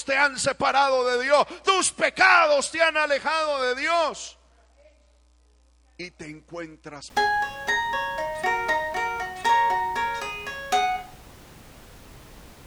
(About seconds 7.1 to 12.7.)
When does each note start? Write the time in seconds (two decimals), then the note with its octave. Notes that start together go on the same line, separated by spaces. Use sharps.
7.17 G#4 G#5
7.42 C#5
7.67 G#4 A#5
7.93 C#5
8.18 D#4
8.43 F#4 A#4
8.68 D#4 A#5
8.94 F#4 A#4
9.20 F#4
9.44 A#4 C#5 A#5
9.70 F#4
9.95 A#4 C#5
10.21 G#4
10.46 C#5
10.72 G#4 F#5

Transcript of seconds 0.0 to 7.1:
te han separado de Dios. Tus pecados te han alejado de Dios. Y te encuentras